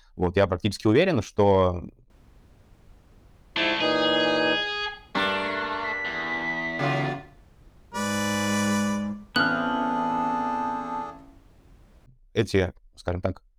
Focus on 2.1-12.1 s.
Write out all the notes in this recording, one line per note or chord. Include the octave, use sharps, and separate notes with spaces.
G#2 F3 A3 D4 E4
A#2 E3 D#4 G#4
G2 A3 D4 A#4
B6
E2
C#3 F#3 F4
G#2 G#3 B4 D5
A1 B3 C4 D4 G#4 A4 F6 F#6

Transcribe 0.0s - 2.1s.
Вот я практически уверен, что